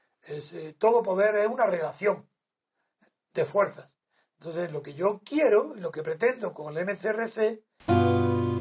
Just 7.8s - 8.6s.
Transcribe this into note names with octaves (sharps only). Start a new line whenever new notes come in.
G2 B2 B3 F4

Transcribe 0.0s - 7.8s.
Eh, todo poder es una relación de fuerzas. Entonces, lo que yo quiero y lo que pretendo con el MCRC